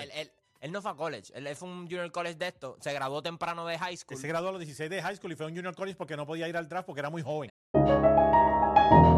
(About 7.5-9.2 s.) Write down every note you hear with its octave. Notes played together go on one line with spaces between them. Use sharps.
C#2 C#3 G#3 D#4 D#5
C#5
E5
G#5
A#5
A#5
G#5
G#5
E1 E2 C#3 A#5